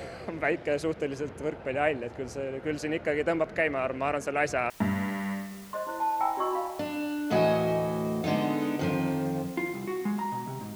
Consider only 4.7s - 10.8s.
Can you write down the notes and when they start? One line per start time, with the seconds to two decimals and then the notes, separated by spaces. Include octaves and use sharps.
4.80 G2
5.73 C5 D#5 C6
5.87 E4 C5
6.00 A5
6.20 E5 G5 G#5 A#5 B5 E6
6.37 F4 F#4 D5 D#5 C#6 E6
6.52 F5 B5
6.79 D4
7.30 D2 A2 E3 F#4 D#5 G#5
8.24 D3 G#3 B3 D#4
8.79 F2 D#3 F3
9.57 F4
9.74 C2
9.87 F#4
10.05 G#3
10.19 A#5
10.32 B2
10.47 C3
10.61 G#2